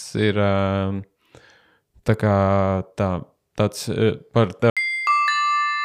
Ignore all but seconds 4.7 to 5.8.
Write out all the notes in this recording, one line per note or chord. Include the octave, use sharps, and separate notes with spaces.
C7
D6
A6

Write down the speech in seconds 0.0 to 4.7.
ir ā, tā kā tā. Tāds eh, par